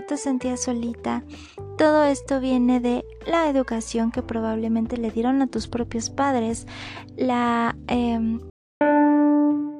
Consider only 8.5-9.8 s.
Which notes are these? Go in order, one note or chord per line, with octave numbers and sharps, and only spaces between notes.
D4